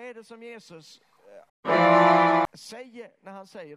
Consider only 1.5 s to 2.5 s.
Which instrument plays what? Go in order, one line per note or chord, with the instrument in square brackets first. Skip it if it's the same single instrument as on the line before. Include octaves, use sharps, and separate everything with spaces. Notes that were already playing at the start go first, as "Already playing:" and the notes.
[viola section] E3 F3 D5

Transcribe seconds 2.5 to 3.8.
säger när han säger